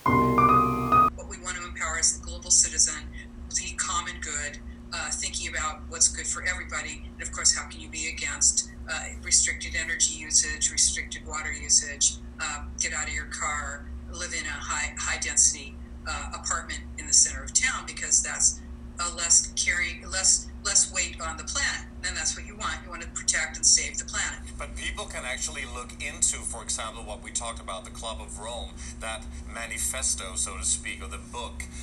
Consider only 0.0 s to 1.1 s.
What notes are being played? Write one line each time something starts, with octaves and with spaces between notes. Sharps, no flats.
C2 B2 C6
D6
D#6
D#6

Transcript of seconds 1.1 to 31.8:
What we want to empower is the global citizen the common good, uh, thinking about what's good for everybody, and of course, how can you be against uh, restricted energy usage, restricted water usage, um, get out of your car, live in a high high density uh, apartment in the center of town because that's a less carrying less less weight on the planet. And that's what you want. You want to protect and save the planet. But people can actually look into, for example, what we talked about, the Club of Rome, that manifesto, so to speak, or the book.